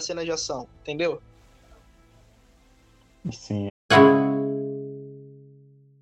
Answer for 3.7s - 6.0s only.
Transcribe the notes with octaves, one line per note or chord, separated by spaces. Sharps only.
C#3 G#3 E4 C#5 F#5 G#5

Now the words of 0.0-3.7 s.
cena de ação, entendeu? Sim,